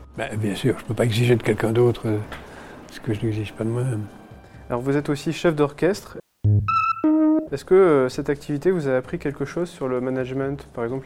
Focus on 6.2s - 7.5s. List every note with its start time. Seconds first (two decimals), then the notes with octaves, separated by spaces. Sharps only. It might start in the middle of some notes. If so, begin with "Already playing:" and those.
6.44 G#2
6.68 E6
7.04 D#4